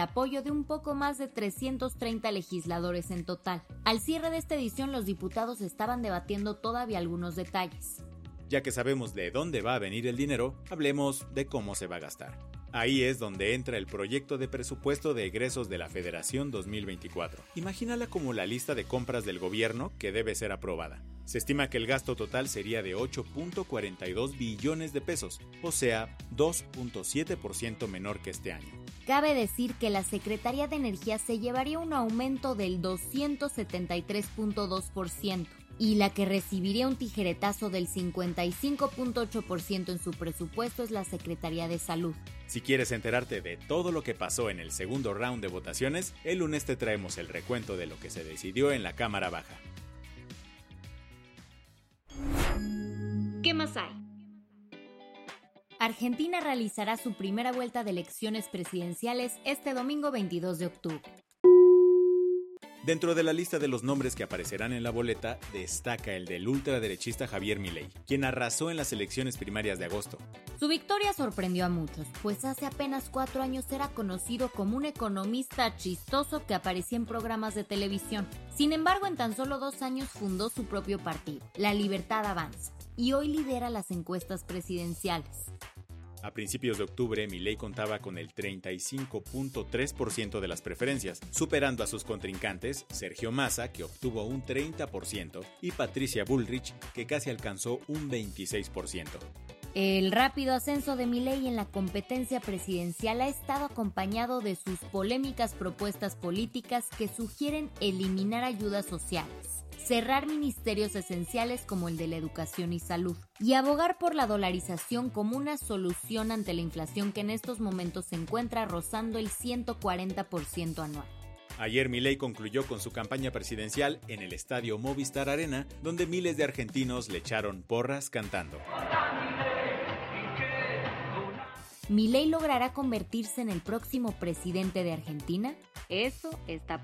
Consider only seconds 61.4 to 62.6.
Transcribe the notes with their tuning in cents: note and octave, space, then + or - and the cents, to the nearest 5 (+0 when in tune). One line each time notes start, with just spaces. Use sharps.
F#4 -40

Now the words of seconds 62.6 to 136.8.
Dentro de la lista de los nombres que aparecerán en la boleta destaca el del ultraderechista Javier Milei, quien arrasó en las elecciones primarias de agosto. Su victoria sorprendió a muchos, pues hace apenas cuatro años era conocido como un economista chistoso que aparecía en programas de televisión. Sin embargo, en tan solo dos años fundó su propio partido, La Libertad Avanza, y hoy lidera las encuestas presidenciales. A principios de octubre, Milei contaba con el 35.3% de las preferencias, superando a sus contrincantes Sergio Massa, que obtuvo un 30%, y Patricia Bullrich, que casi alcanzó un 26%. El rápido ascenso de Milei en la competencia presidencial ha estado acompañado de sus polémicas propuestas políticas que sugieren eliminar ayudas sociales cerrar ministerios esenciales como el de la educación y salud, y abogar por la dolarización como una solución ante la inflación que en estos momentos se encuentra rozando el 140% anual. Ayer Milei concluyó con su campaña presidencial en el estadio Movistar Arena, donde miles de argentinos le echaron porras cantando. ¿Milei logrará convertirse en el próximo presidente de Argentina? Eso está